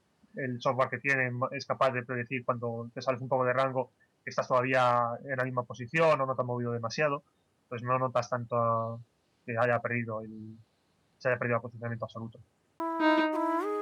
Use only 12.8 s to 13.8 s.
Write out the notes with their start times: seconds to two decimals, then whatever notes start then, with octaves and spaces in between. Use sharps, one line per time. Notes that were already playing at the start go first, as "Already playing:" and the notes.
Already playing: E4
13.00 D#4
13.32 F#4
13.36 E4
13.65 G#4